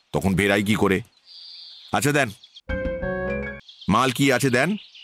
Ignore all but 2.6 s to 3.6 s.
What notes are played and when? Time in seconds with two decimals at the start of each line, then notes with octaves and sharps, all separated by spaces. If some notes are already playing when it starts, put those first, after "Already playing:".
2.69 G2 D4 C5 G6 C#7
2.85 E4
3.02 C2 F#3 C#5
3.25 G#3 B4 D7
3.43 G#6 C#7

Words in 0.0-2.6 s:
তখন বেরাই কি করে? আচ্ছা দেন